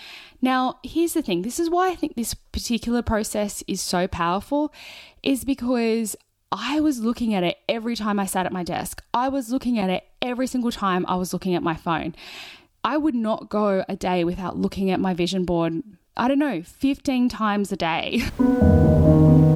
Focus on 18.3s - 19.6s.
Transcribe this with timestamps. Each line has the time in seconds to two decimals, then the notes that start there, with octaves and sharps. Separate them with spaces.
18.39 B3
18.61 D#2
18.83 F1
19.05 D#3
19.27 B3